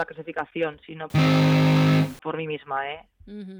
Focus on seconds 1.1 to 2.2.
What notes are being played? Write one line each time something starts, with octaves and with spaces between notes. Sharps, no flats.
D#3 C4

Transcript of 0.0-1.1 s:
clasificación, sino